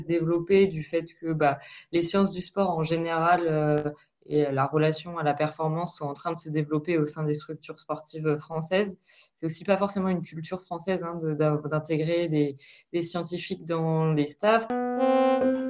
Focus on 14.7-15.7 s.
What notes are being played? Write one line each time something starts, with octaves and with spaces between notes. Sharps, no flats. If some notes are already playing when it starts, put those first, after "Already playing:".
Already playing: B3
C4
C4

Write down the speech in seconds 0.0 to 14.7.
se développer du fait que bah, les sciences du sport en général et la relation à la performance sont en train de se développer au sein des structures sportives françaises. C'est aussi pas forcément une culture française hein, d'intégrer des, scientifiques dans les staffs.